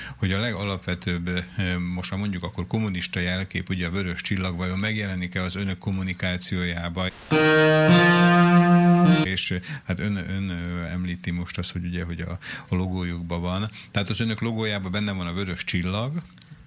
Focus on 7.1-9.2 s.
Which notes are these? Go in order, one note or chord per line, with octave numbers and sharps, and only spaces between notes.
D#3
F3
D#3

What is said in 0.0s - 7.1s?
hogy a legalapvetőbb, most már mondjuk akkor kommunista jelkép, ugye a vörös csillag vajon megjelenik-e az önök kommunikációjába,